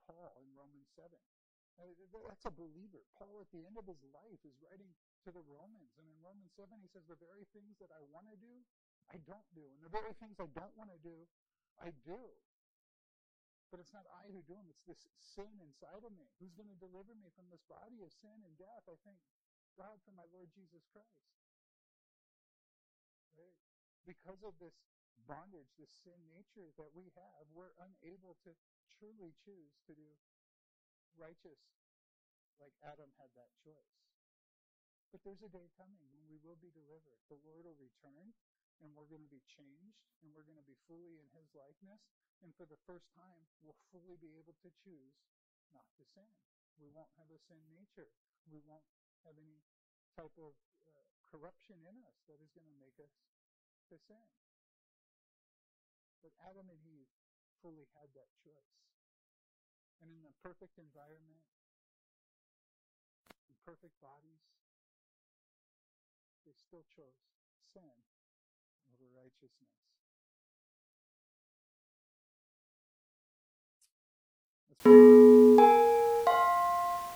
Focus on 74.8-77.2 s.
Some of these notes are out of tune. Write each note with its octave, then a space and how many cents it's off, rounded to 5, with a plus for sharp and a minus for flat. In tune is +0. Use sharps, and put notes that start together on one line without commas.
B3 +0 G#4 +35 B5 +0
A#4 +0 G#5 +0
F5 +0 C6 +20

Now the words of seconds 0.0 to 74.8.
Paul in Romans 7. That's a believer. Paul, at the end of his life, is writing to the Romans. And in Romans 7, he says, The very things that I want to do, I don't do. And the very things I don't want to do, I do. But it's not I who do them, it's this sin inside of me. Who's going to deliver me from this body of sin and death? I thank God for my Lord Jesus Christ. Right? Because of this bondage, this sin nature that we have, we're unable to truly choose to do righteous like Adam had that choice. But there's a day coming when we will be delivered. The Lord will return and we're going to be changed and we're going to be fully in his likeness. And for the first time, we'll fully be able to choose not to sin. We won't have a sin nature. We won't have any type of uh, corruption in us that is going to make us to sin. But Adam and Eve fully had that choice. And in the perfect environment, in perfect bodies, they still chose sin over righteousness. Let's